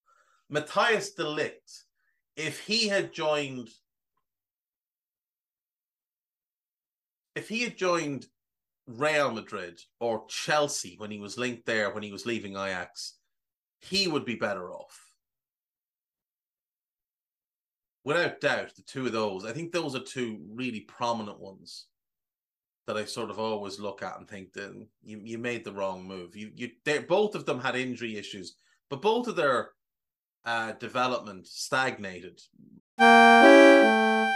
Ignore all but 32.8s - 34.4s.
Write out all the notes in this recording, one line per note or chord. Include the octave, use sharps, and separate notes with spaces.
A#3 G5
C#4 E4 G4
A3